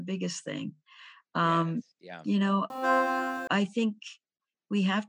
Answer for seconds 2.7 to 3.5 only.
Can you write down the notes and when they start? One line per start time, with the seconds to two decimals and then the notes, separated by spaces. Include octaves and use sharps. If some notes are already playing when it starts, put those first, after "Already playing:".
Already playing: C4
2.83 F4 C5
3.02 C4
3.21 F4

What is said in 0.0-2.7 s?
biggest thing. Um, Yes. Yeah. you know,